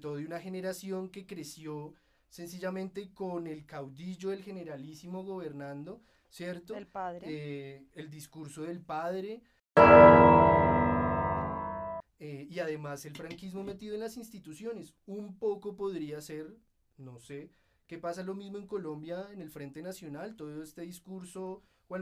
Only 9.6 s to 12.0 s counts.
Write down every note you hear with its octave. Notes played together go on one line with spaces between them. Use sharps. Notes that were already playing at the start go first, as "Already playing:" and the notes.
G1 E2 A#4 D5 E5 B5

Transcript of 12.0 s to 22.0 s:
eh, y además el franquismo metido en las instituciones. Un poco podría ser, no sé, qué pasa lo mismo en Colombia, en el Frente Nacional, todo este discurso, o al